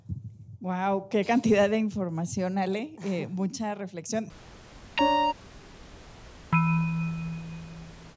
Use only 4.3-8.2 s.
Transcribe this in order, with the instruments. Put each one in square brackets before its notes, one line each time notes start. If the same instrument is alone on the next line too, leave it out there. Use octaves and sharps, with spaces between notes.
[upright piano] D4 C#5 [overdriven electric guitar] A#5
[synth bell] E3 D#7